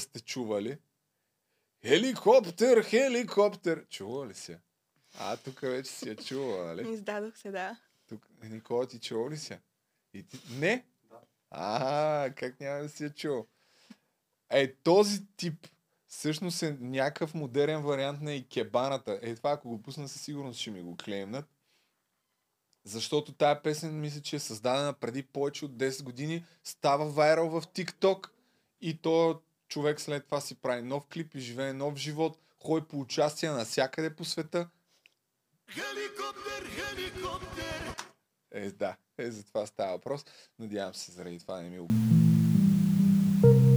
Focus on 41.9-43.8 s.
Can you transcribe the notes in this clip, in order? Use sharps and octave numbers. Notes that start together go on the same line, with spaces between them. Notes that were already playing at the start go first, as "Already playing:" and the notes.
Already playing: A#2 A3
E3
G3
G3
C3 A#4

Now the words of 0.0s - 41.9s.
сте чували. Хеликоптер, хеликоптер. Чува ли си? я? А, тук вече си я чува, нали? Издадох се, да. Тук, Никола, ти чува ли си? я? И ти... Не? А, как няма да си я чул? Е, този тип всъщност е някакъв модерен вариант на икебаната. Е, това ако го пусна със сигурност ще ми го клеймнат. Защото тая песен, мисля, че е създадена преди повече от 10 години, става вайрал в TikTok и то човек след това си прави нов клип и живее нов живот, ходи по участия навсякъде по света. Хеликоптер, хеликоптер. Е, да, е, за това става въпрос. Надявам се, заради това не ми го